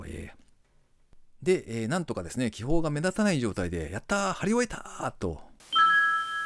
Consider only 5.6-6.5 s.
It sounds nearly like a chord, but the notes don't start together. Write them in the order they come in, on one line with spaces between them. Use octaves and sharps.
G7 E6 G#6